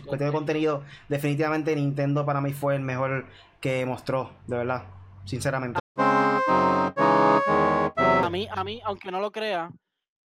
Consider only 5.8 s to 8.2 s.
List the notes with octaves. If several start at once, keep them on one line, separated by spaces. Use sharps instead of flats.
C#3 G#3 C4 C5
F#2 C#3 F#3 C4 D#4
C#3 E3 G#3 D#4 C#5
E2 D#3 G#3
E2 C3 F#3 E5